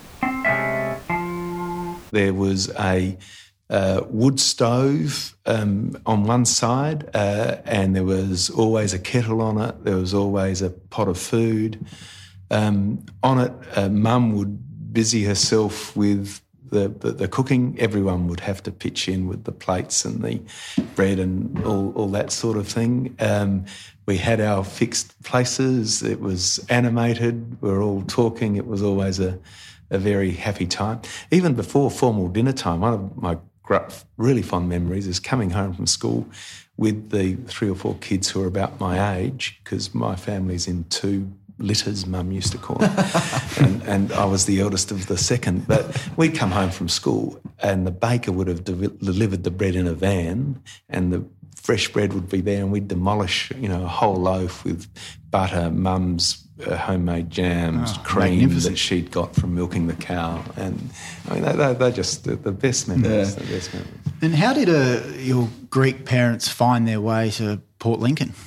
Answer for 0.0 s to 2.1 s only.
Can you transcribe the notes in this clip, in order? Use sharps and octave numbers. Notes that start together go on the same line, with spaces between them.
C4
C3 G#3 A3 B3 C#4 E5
F3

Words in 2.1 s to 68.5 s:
There was a uh, wood stove um, on one side, uh, and there was always a kettle on it. There was always a pot of food um, on it. Uh, Mum would busy herself with the, the, the, cooking. Everyone would have to pitch in with the plates and the bread and all, all that sort of thing. Um, we had our fixed places. It was animated. We were all talking. It was always a, a very happy time. Even before formal dinner time, one of my really fond memories is coming home from school with the three or four kids who are about my age, because my family's in two litters, mum used to call them. and, and, I was the eldest of the second. But we'd come home from school and the baker would have de- delivered the bread in a van and the fresh bread would be there and we'd demolish, you know, a whole loaf with butter, mum's homemade jams, oh, cream that she'd got from milking the cow, and I mean they're, they're just the, the, best memories. Yeah. The best memories. And how did uh, your Greek parents find their way to Port Lincoln?